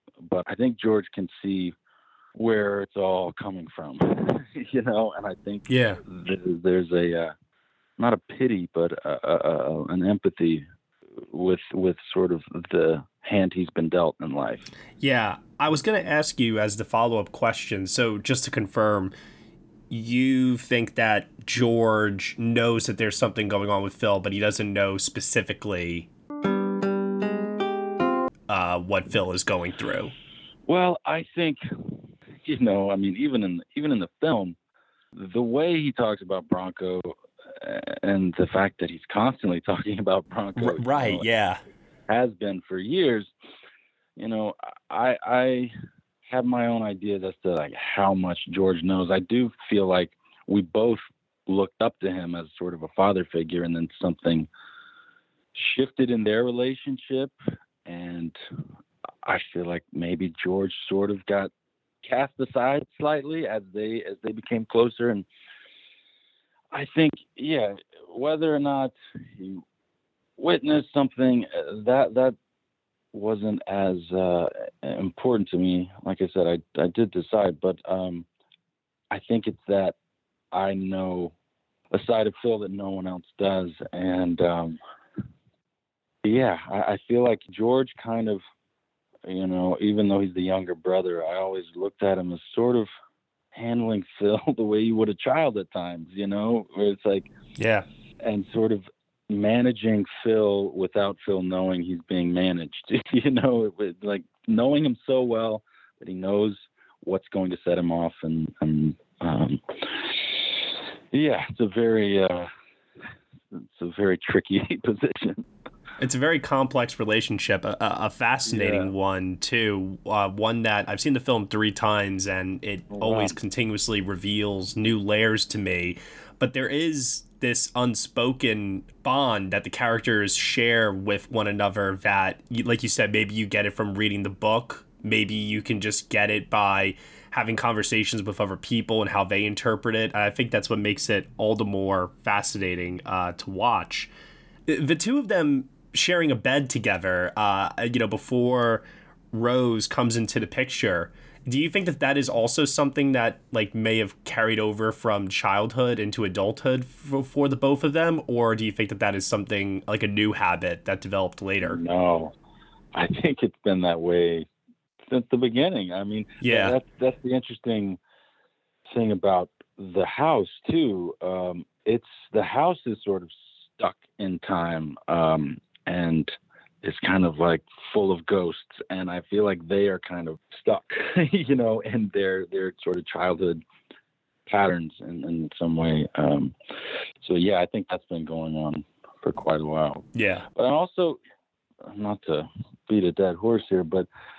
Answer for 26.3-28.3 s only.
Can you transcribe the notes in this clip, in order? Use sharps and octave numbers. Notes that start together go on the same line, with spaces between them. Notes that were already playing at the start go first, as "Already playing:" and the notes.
Already playing: D4
G3 B3
G3
G#3
G4
C4 F4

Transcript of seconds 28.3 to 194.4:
uh, what Phil is going through. Well, I think you know, I mean, even in even in the film, the way he talks about Bronco uh, and the fact that he's constantly talking about Bronco, right, you know, yeah. has been for years. You know, I I have my own ideas as to like how much George knows. I do feel like we both looked up to him as sort of a father figure, and then something shifted in their relationship, and I feel like maybe George sort of got cast aside slightly as they as they became closer. And I think yeah whether or not he witnessed something uh, that that wasn't as uh, important to me. Like I said I I did decide but um I think it's that I know a side of Phil that no one else does. And um yeah I, I feel like George kind of you know, even though he's the younger brother, I always looked at him as sort of handling Phil the way you would a child at times, you know, where it's like, yeah, and sort of managing Phil without Phil knowing he's being managed, you know, it, like knowing him so well that he knows what's going to set him off. And, and um, yeah, it's a very, uh, it's a very tricky position. It's a very complex relationship, a, a fascinating yeah. one too. Uh, one that I've seen the film three times, and it oh, always wow. continuously reveals new layers to me. But there is this unspoken bond that the characters share with one another. That, like you said, maybe you get it from reading the book. Maybe you can just get it by having conversations with other people and how they interpret it. And I think that's what makes it all the more fascinating uh, to watch. The two of them sharing a bed together, uh, you know, before Rose comes into the picture. Do you think that that is also something that like may have carried over from childhood into adulthood for, for the both of them, or do you think that that is something like a new habit that developed later? No, I think it's been that way since the beginning. I mean, yeah, that's that's the interesting thing about the house too. Um, it's the house is sort of stuck in time. Um, and is kind of like full of ghosts and i feel like they are kind of stuck you know in their their sort of childhood patterns in, in some way um, so yeah i think that's been going on for quite a while. Yeah. But i also not to beat a dead horse here but